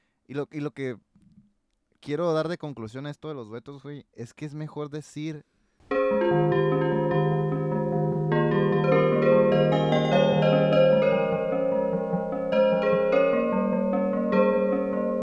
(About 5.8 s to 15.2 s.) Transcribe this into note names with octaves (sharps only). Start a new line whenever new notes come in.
C#4 G#4 C5
G#3
F4
D#3
D#3 G4
C#4
F4
G#3
D#3 G4
D#3
C#4
G#3
D#3
D#3
A#3 F4 G#4
G3 G4
D#3 G4
C5
C#4 G4 A#4
A#3
G#4 C5
G3
D#3 C5 D#5
C#4 F5 G#5
A#3 D#5 G5
G5
G3 C#5 F5
D#3
C5 D#5
C#4
C#4 C5 D#5
G#3
A#4 C#5
F3
F3
C#4
G#3
F3
F3
C#4
G#3 C5 D#5
F3
G#4 C5
F3
C#4 A#4 C#5
A#3
G3
G3
C#4
A#3
G3 G#4 C5
G3
C#4
A#3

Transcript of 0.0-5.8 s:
y, lo, y lo que quiero dar de conclusión a esto de los duetos, güey, es que es mejor decir